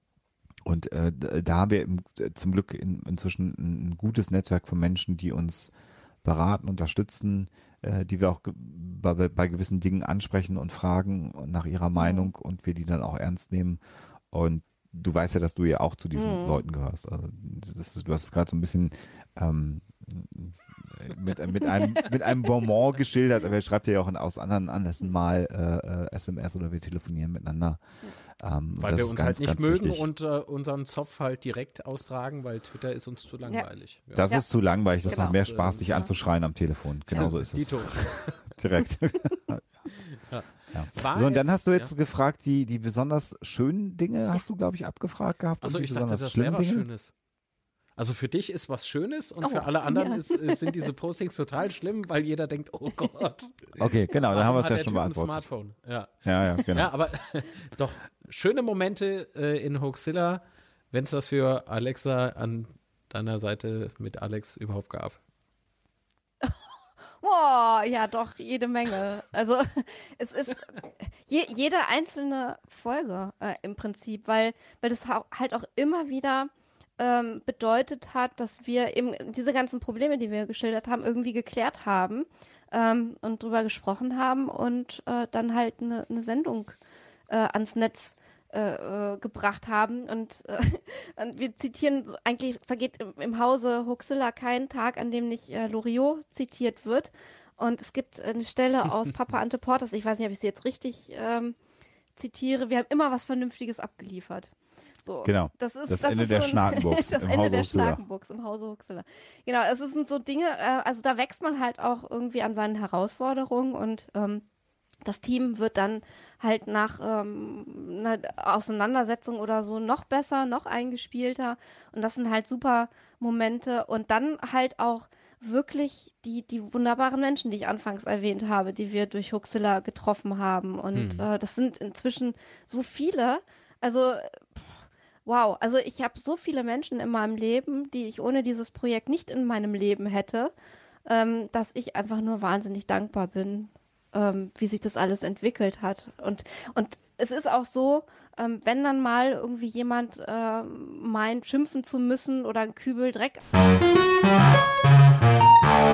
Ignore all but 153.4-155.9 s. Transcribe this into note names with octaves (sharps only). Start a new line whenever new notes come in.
F#2
F4
F#4
G3
C#2
C#5
C#3
A#2
A#5
D2